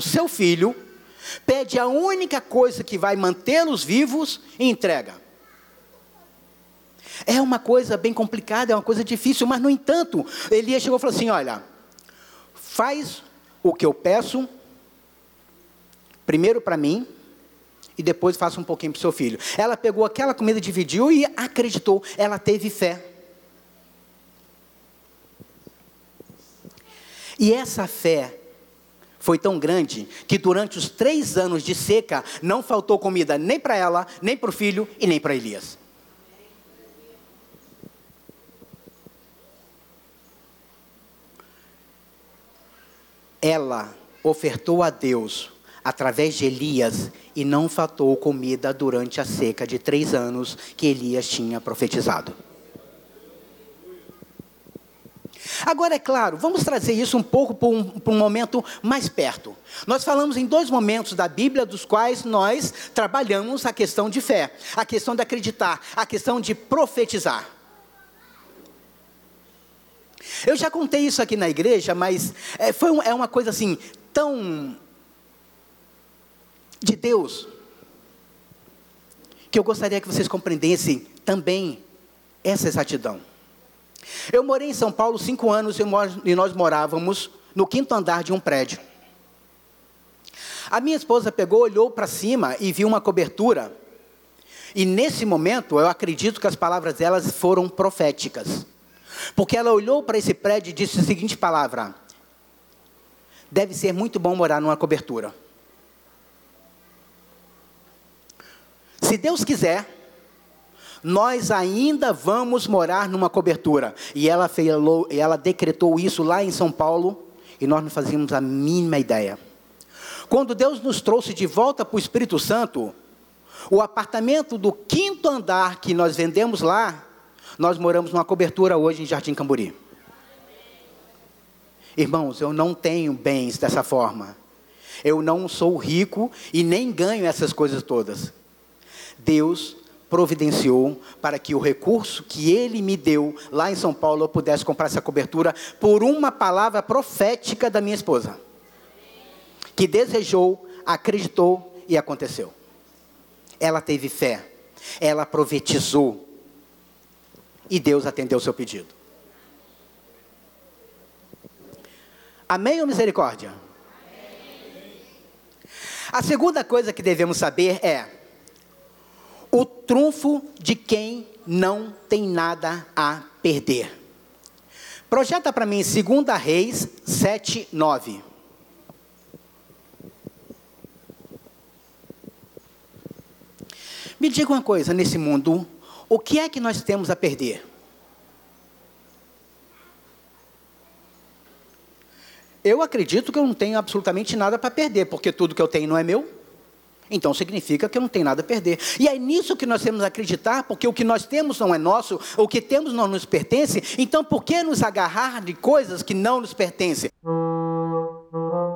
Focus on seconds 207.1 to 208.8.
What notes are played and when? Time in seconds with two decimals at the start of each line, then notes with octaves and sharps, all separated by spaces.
207.25 E3
208.33 E3
208.51 F3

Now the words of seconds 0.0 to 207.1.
seu filho, pede a única coisa que vai mantê-los vivos e entrega? É uma coisa bem complicada, é uma coisa difícil, mas no entanto, Elias chegou e falou assim: olha, faz o que eu peço, primeiro para mim, e depois faça um pouquinho para o seu filho. Ela pegou aquela comida, dividiu e acreditou, ela teve fé. E essa fé foi tão grande que durante os três anos de seca não faltou comida nem para ela, nem para o filho e nem para Elias. Ela ofertou a Deus através de Elias e não faltou comida durante a seca de três anos que Elias tinha profetizado. Agora, é claro, vamos trazer isso um pouco para um, para um, momento mais perto. Nós falamos em dois momentos da Bíblia, dos quais nós trabalhamos a questão de fé, a questão de acreditar, a questão de profetizar. Eu já contei isso aqui na igreja, mas é, foi um, é uma coisa assim, tão de Deus, que eu gostaria que vocês compreendessem também essa exatidão. Eu morei em São Paulo cinco anos e nós morávamos no quinto andar de um prédio. A minha esposa pegou, olhou para cima e viu uma cobertura. E nesse momento, eu acredito que as palavras delas foram proféticas. Porque ela olhou para esse prédio e disse a seguinte palavra: Deve ser muito bom morar numa cobertura. Se Deus quiser, nós ainda vamos morar numa cobertura. E ela, fez, ela decretou isso lá em São Paulo, e nós não fazíamos a mínima ideia. Quando Deus nos trouxe de volta para o Espírito Santo, o apartamento do quinto andar que nós vendemos lá, nós moramos numa cobertura hoje em Jardim Camburi. Irmãos, eu não tenho bens dessa forma. Eu não sou rico e nem ganho essas coisas todas. Deus providenciou para que o recurso que ele me deu lá em São Paulo eu pudesse comprar essa cobertura por uma palavra profética da minha esposa. Que desejou, acreditou e aconteceu. Ela teve fé, ela profetizou e Deus atendeu o seu pedido. Amém ou misericórdia? A segunda coisa que devemos saber é o trunfo de quem não tem nada a perder. Projeta para mim 2 Reis 7, 9. Me diga uma coisa nesse mundo, o que é que nós temos a perder? Eu acredito que eu não tenho absolutamente nada para perder, porque tudo que eu tenho não é meu. Então significa que eu não tenho nada a perder. E é nisso que nós temos que acreditar, porque o que nós temos não é nosso, o que temos não nos pertence. Então por que nos agarrar de coisas que não nos pertencem?